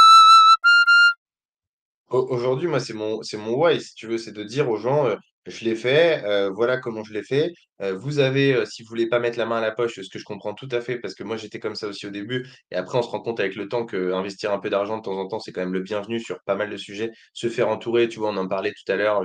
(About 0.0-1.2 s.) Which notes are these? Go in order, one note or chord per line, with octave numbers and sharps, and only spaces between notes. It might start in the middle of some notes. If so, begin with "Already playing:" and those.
Already playing: E6
F6
F6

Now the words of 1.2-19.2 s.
Au- Aujourd'hui, moi, c'est mon, c'est mon why, si tu veux, c'est de dire aux gens, je l'ai fait, euh, voilà comment je l'ai fait. Euh, vous avez, euh, si vous voulez pas mettre la main à la poche, ce que je comprends tout à fait, parce que moi, j'étais comme ça aussi au début. Et après, on se rend compte avec le temps que investir un peu d'argent de temps en temps, c'est quand même le bienvenu sur pas mal de sujets. Se faire entourer, tu vois, on en parlait tout à l'heure.